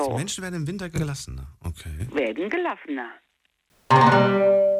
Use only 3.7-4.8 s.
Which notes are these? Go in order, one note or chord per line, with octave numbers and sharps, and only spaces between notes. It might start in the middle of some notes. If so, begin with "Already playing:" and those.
C3
C4
A#3
D3
G3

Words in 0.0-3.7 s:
So. die Menschen werden im Winter gelassener. Okay. werden gelassener.